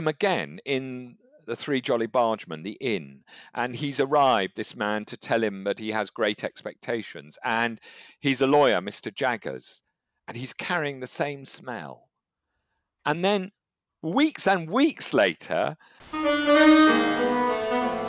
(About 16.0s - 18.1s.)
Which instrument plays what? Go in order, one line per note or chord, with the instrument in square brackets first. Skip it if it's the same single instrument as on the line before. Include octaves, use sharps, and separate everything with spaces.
[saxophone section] D#4
D4
D4
D#4
G#2 D#3 G#3 A#3
B3
A3
B3
A2 F3 A3 A#3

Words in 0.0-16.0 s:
him again in the Three Jolly Bargemen, the inn, and he's arrived, this man, to tell him that he has great expectations. And he's a lawyer, Mr. Jaggers, and he's carrying the same smell. And then weeks and weeks later,